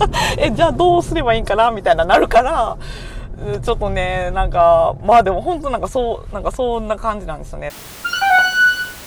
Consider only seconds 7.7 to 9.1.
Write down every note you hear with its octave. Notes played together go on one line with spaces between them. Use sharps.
F6
F#6
G5
F#5
F#6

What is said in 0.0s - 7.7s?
え、じゃあどうすればいいんかな、みたいななるから、ちょっとね、なんか、まあでも本当なんかそう、なんかそんな感じなんですよね。